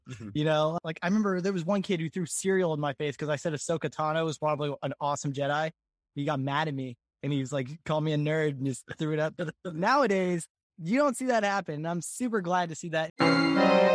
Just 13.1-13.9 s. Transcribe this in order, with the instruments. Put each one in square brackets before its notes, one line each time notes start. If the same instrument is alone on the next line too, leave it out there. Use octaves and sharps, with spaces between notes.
[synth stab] G#2 C3 E3 [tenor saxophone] C#4 [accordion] F6 [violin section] C7
[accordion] F#3 G3 [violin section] C5 D#5